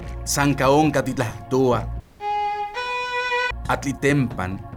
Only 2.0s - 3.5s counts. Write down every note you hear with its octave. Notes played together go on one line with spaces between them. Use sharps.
G#4
B4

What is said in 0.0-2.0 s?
sancaonca titlahtoa,